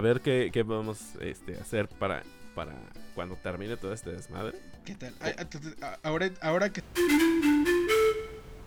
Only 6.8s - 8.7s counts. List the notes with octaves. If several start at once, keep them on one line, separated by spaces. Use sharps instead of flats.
F4
D4
E4
D4
F4
A4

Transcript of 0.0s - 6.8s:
a ver qué, qué podemos este, hacer para, para cuando termine todo este desmadre. ¿Qué tal? Ah, t- ah, Ahora, ahora que